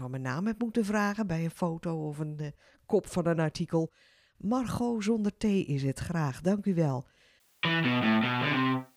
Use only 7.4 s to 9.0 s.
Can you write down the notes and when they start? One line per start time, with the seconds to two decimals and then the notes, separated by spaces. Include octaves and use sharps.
7.65 E3
7.85 B2
8.04 A2
8.24 B2
8.43 D3
8.52 C3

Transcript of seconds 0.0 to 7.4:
van mijn naam heb moeten vragen bij een foto of een uh, kop van een artikel. Margot zonder T is het graag, dank u wel.